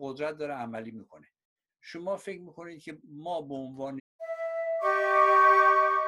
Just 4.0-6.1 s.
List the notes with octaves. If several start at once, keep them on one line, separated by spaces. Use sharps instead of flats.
E5
G4 D#5 C#6 D6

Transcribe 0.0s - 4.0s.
قدرت داره عملی می‌کنه. شما فکر می‌کنید که ما به عنوان